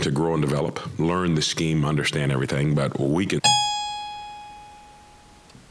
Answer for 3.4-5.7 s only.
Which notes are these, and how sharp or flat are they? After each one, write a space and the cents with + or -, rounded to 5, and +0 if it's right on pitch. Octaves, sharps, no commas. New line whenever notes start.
G#5 +5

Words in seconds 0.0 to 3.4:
to grow and develop, learn the scheme, understand everything. But we can